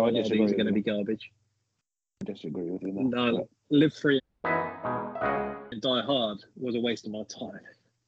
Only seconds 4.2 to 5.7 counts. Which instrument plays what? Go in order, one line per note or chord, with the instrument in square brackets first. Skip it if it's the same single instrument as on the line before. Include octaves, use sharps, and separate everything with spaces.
[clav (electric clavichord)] F#2 E3 B3 D#4 E5 G#5
B2 G#3 D#4
E5
C#2 C#3 G#3 D#5 F#5